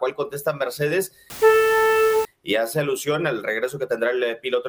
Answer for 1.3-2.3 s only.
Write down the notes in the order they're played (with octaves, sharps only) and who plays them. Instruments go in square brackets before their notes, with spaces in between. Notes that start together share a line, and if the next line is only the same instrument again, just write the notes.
[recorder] A4